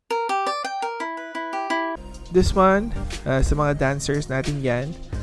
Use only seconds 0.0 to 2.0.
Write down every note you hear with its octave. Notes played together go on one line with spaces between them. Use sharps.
A#4
G4
D5
G5
A#4
E4
B4
E4
G4
E4